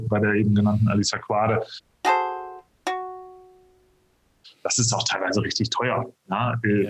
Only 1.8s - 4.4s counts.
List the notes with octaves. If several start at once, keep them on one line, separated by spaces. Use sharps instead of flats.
F#4 G#4 A4 C5
F#4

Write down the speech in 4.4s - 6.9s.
das ist auch teilweise richtig teuer, ja, ja.